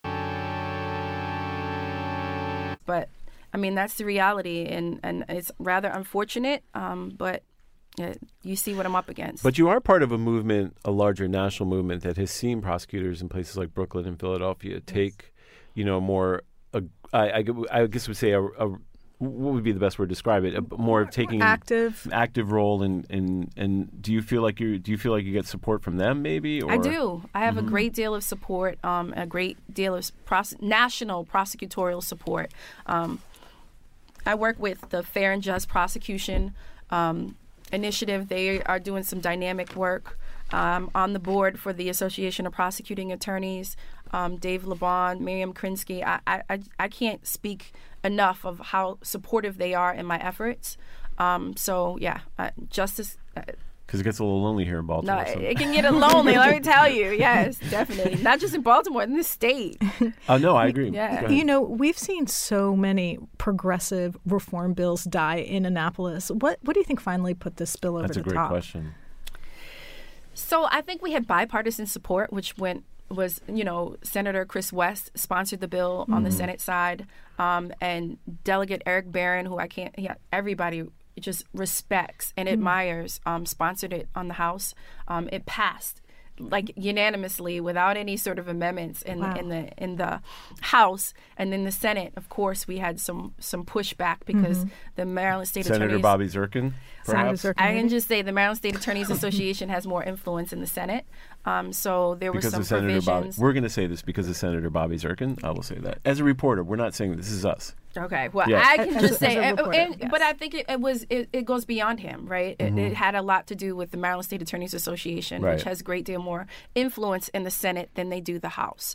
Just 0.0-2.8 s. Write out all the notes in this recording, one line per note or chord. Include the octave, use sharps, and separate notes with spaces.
F#2 D3 C#4 A4 G5